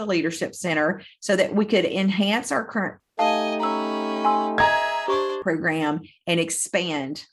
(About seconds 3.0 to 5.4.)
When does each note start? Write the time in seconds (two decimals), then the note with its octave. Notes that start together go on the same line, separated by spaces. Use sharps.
3.19 A3 D#4 G4 D#5 F5 G#5 A5
3.60 C#4 A#5 B5 E6
4.25 G#5 C6 E6
4.58 G#4 D#5 E5 A#5 G#6
5.08 D4 G4 C5 C#6